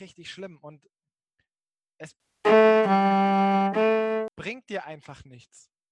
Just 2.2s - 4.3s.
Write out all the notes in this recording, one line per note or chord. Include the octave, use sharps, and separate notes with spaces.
A3
G3
A3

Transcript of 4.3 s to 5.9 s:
bringt dir einfach nichts.